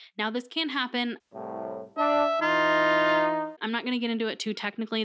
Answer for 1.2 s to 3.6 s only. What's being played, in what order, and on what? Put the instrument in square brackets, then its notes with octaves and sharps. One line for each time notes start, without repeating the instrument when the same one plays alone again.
[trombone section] C2 A2
[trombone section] D4 [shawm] E5
[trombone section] E3 D#4 [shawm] F4